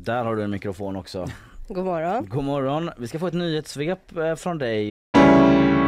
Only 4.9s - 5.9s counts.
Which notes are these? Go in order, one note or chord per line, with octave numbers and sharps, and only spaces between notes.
D2 C#3 E3 G3 C#4